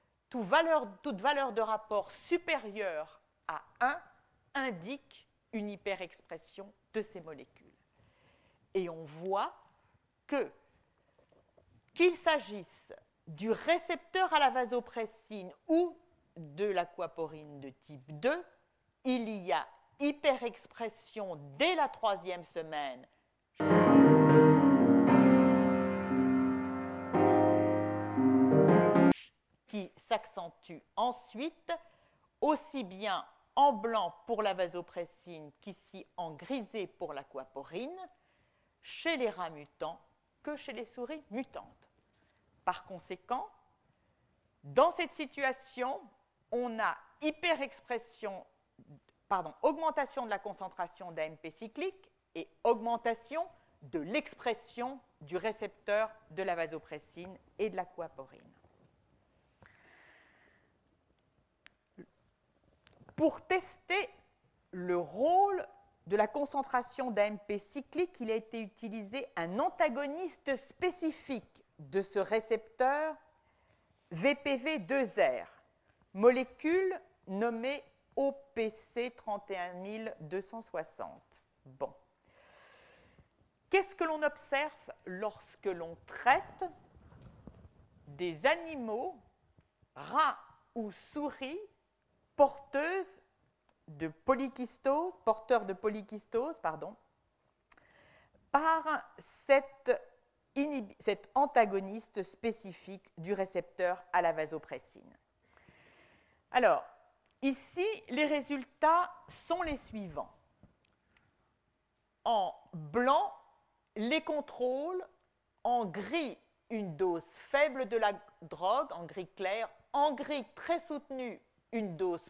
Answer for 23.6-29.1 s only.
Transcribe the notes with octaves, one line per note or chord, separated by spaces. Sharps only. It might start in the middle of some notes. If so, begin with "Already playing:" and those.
Already playing: G2 D#3 G3 D#4
F3 G#3
A#2 C#3
C3 D#3
C3 D#3
C#3
C3
A#2 C#3
F2 C3 G3 C4
C3
G#2 F3 C4 D#4 G4
C3
C3
D#3 G3
F3 G#3
C#3 F3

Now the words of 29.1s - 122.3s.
qui s'accentue ensuite, aussi bien en blanc pour la vasopressine qu'ici en grisé pour l'aquaporine, chez les rats mutants que chez les souris mutantes. Par conséquent, dans cette situation, on a hyperexpression, pardon, augmentation de la concentration d'AMP cyclique et augmentation de l'expression du récepteur de la vasopressine et de l'aquaporine. Pour tester le rôle de la concentration d'AMP cyclique, il a été utilisé un antagoniste spécifique de ce récepteur VPV2R, molécule nommée OPC 31260. Bon. Qu'est-ce que l'on observe lorsque l'on traite des animaux, rats ou souris, porteuses de polykystose, porteurs de polykystose, pardon, par cet antagoniste spécifique du récepteur à la vasopressine. Alors, ici, les résultats sont les suivants. En blanc, les contrôles, en gris, une dose faible de la drogue, en gris clair, en gris très soutenu, une dose